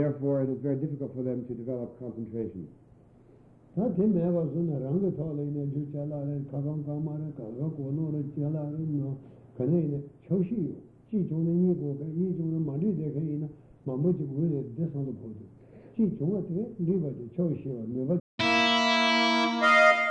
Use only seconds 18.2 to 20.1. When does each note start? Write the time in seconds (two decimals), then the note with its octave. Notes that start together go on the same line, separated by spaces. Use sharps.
18.41 A#3 E4
19.62 D#5 F5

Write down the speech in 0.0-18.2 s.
therefore it is very difficult for them to develop concentration. tā tī mē bā sū na rāngi tō lī nē jū chā lā rē kā kāng kā mā rē kā kā kō nō rē chā lā rē nō kā nē nē chō shī yō jī chōng nē nī kō kā nī chōng nē mā rī kā yī na jī gu rē dē sāng dō jī chōng wā tē lī bā jī chō wā mē bā